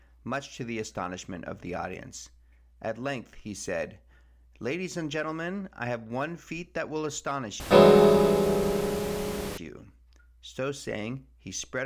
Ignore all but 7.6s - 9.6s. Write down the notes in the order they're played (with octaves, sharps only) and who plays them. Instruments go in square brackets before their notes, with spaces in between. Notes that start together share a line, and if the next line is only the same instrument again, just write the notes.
[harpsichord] G2 C3 E3 F#3 G#3 B3